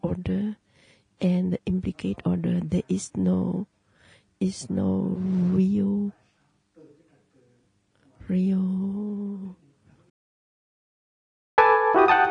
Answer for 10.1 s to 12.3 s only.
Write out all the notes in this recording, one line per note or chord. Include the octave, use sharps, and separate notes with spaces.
A4 B4 G#5 A5 D6
E4 F#4 G4 D#6
F#5 G5 A5 D#6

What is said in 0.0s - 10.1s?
order and the implicate order, there is no, is no real, real